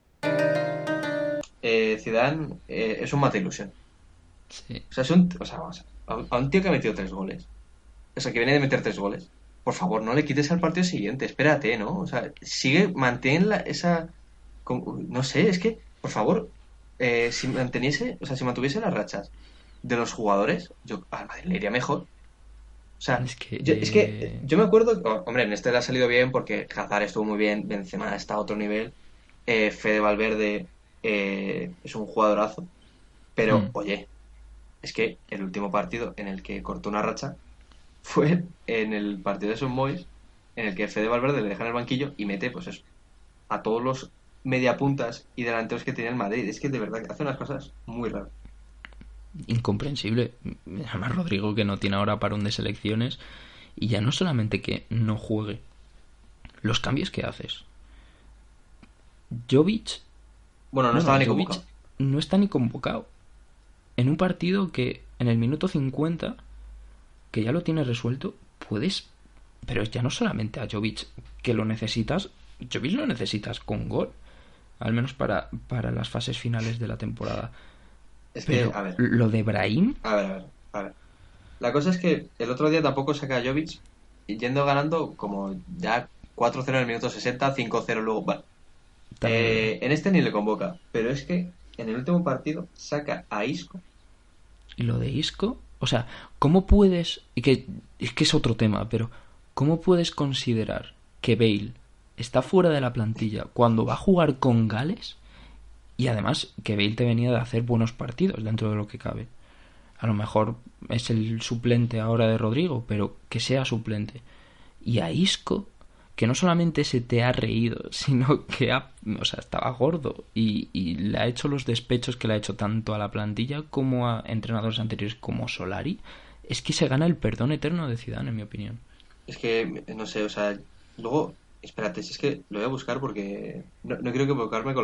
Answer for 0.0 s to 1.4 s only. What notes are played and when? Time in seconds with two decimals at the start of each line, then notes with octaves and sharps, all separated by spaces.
0.23 C3 D#3 G3 D4
0.39 D#4
0.55 F4
0.87 D#4
1.03 D4